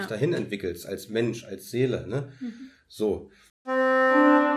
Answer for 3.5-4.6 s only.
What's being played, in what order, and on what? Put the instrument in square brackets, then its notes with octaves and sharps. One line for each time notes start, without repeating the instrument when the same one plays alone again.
[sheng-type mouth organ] C4
[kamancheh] D4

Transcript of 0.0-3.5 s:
dich dahin entwickelst, als Mensch, als Seele. Ne? Mhm. So,